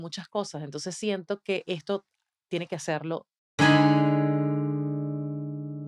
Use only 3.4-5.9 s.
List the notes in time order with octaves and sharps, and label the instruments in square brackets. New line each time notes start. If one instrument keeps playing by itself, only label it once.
[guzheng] D3 G#3 D#4 G#5 B5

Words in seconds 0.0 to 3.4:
muchas cosas. Entonces siento que esto tiene que hacerlo,